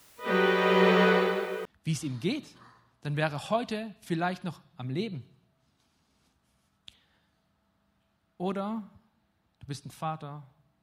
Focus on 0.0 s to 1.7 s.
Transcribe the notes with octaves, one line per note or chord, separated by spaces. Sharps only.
F#3 G3 G4 A4 B4 D#5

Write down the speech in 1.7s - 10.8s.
wie es ihm geht? Dann wäre er heute vielleicht noch am Leben. Oder du bist ein Vater